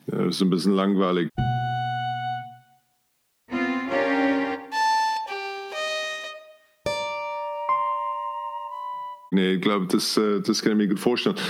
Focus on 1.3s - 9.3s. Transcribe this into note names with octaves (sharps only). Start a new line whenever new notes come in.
B2 A#3 F#5
B3 C4 F4
C#4 D4 F4 G4 A#4 C#5
A5
G4
D#5
D5 A#5
C6
B5